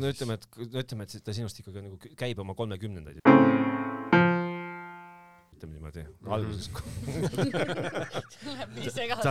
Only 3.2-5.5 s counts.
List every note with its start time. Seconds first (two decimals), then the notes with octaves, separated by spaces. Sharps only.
3.25 A2 C#3 C4
4.13 F3